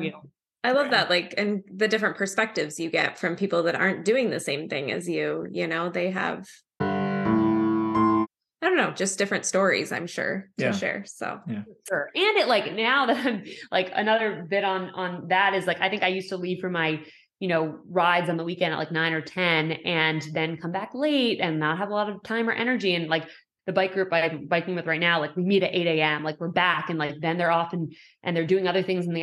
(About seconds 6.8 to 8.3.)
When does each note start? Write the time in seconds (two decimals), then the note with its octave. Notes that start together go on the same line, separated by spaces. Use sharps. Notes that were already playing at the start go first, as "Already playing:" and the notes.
Already playing: G2 D3
7.25 A2
7.95 A2 C6